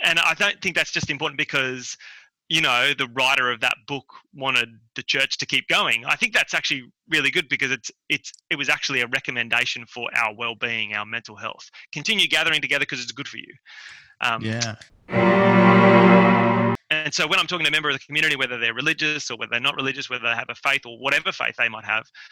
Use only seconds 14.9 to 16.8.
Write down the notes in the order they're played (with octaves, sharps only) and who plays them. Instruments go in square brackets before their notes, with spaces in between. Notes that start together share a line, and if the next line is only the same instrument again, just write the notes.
[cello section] A#2 F#3 G3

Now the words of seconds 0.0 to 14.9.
And I don't think that's just important because, you know, the writer of that book wanted the church to keep going. I think that's actually really good because it's it's it was actually a recommendation for our well-being, our mental health. Continue gathering together because it's good for you. Um, yeah.